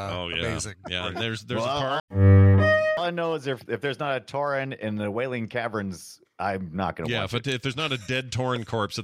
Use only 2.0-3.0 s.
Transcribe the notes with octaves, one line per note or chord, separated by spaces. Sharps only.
G2
D#5